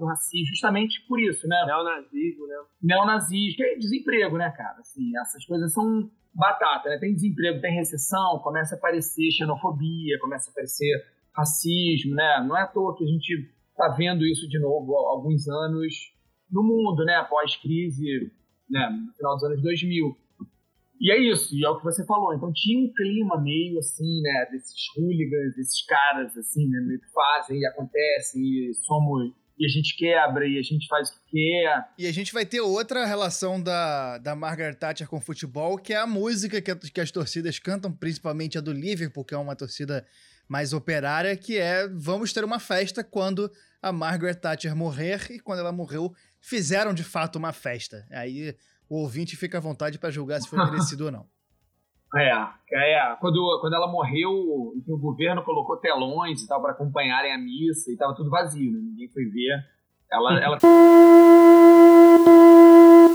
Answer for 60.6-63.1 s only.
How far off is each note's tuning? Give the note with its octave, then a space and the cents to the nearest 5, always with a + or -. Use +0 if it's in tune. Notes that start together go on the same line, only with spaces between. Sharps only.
E4 +45
E4 +35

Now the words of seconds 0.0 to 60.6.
do racismo, justamente por isso, né. Neonazismo, né. Neonazismo, que é desemprego, né, cara, assim, essas coisas são batata, né, tem desemprego, tem recessão, começa a aparecer xenofobia, começa a aparecer racismo, né? Não é à toa que a gente está vendo isso de novo há alguns anos no mundo, né? Pós-crise, né? No final dos anos 2000. E é isso, e é o que você falou. Então tinha um clima meio assim, né? Desses hooligans, desses caras, assim, né? Que fazem e acontecem e somos e a gente quebra e a gente faz o que quer. E a gente vai ter outra relação da, da Margaret Thatcher com o futebol, que é a música que, que as torcidas cantam, principalmente a do Liverpool, que é uma torcida mais operária, que é vamos ter uma festa quando a Margaret Thatcher morrer e quando ela morreu fizeram de fato uma festa. Aí o ouvinte fica à vontade para julgar se foi merecido ou não. É, é. Quando, quando ela morreu, o governo colocou telões e tal para acompanharem a missa e tava tudo vazio, né? ninguém foi ver. Ela, ela